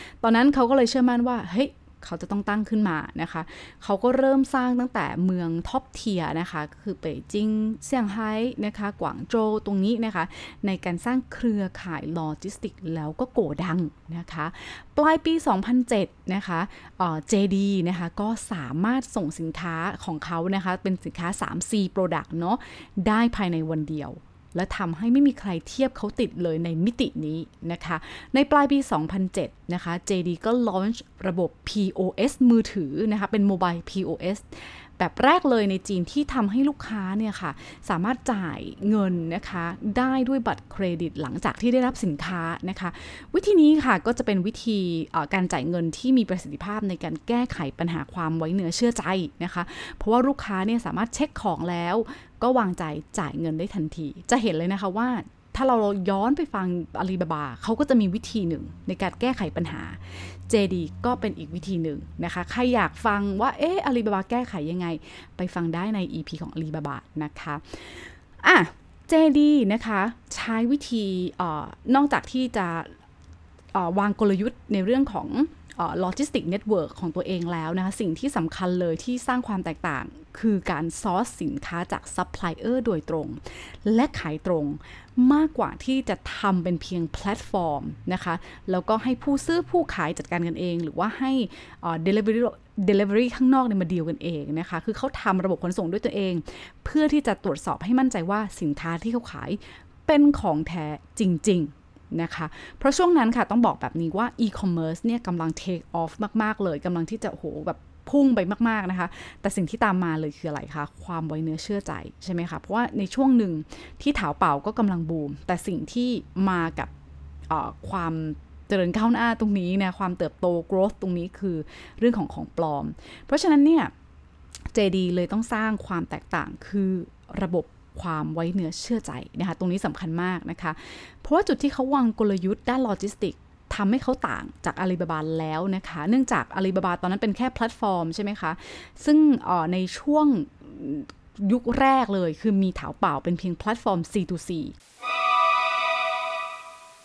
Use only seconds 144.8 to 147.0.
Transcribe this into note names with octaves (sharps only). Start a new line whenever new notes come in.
E5 F#5 B5 D6 D#6